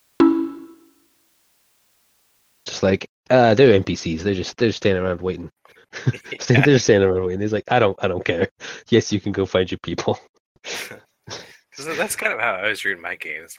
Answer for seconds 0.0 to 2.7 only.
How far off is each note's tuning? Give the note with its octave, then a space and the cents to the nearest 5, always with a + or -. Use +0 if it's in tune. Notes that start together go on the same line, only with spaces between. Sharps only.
C#4 +0 E4 +0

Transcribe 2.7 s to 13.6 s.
just like, "Uh, they're NPCs. They're just they're just standing around waiting. They're just standing around waiting." He's like, "I don't I don't care. Yes, you can go find your people." 'Cause that's kind of how I was reading my game. It's